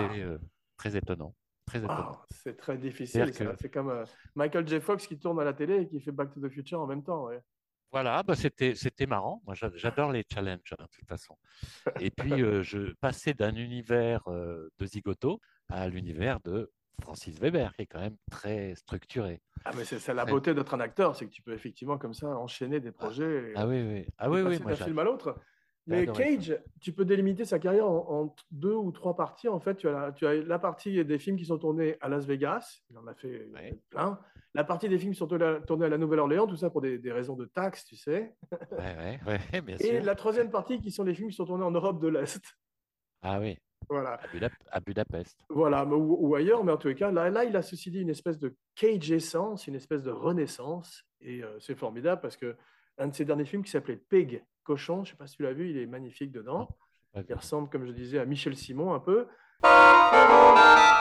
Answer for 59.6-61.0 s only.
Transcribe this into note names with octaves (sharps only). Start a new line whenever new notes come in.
D#4 F4 B4 C#5 D#5 F5
A#5
A#3 C4 A4 A#4 D5
A#3 B3 D4 E4 G#4
A#3 D#4 F5 G5 A5
E5 A5 D6 D#6 F6